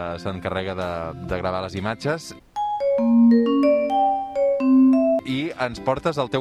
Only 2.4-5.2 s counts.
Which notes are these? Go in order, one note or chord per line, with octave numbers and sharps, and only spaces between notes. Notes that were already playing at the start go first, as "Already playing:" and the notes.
G#5
C#5
A#3
A#4
C#4
D5
G5
C#5
C4
E5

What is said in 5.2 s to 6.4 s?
i ens portes al teu